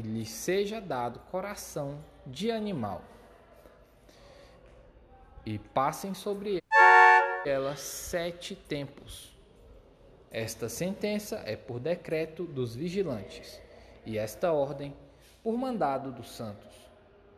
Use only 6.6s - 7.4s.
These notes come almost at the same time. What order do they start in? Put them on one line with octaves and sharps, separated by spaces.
A5 C#5 A#4 F#4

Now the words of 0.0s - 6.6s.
lhe seja dado coração de animal. E passem sobre